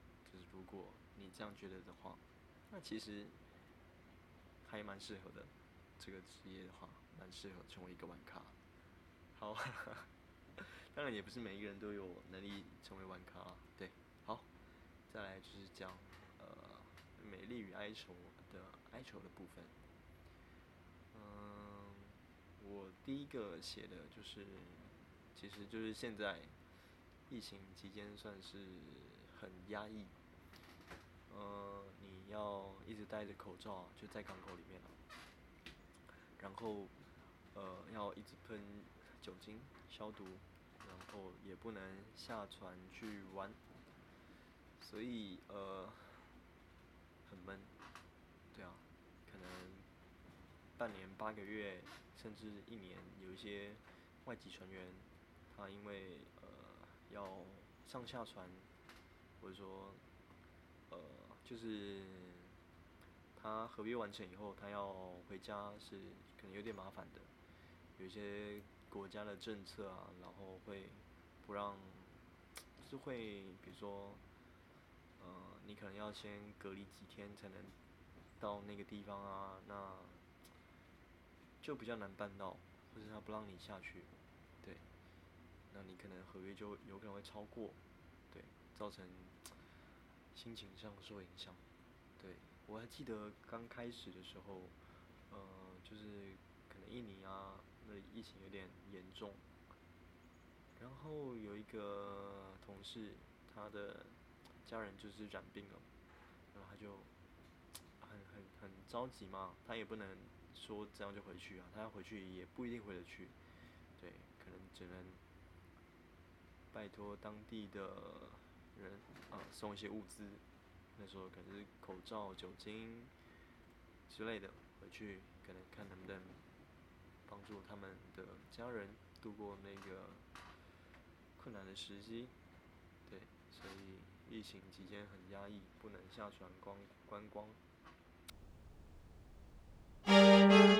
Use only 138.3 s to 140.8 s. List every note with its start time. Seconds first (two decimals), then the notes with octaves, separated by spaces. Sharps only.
140.07 G3 G#4 A#4 D5
140.49 A3 G#4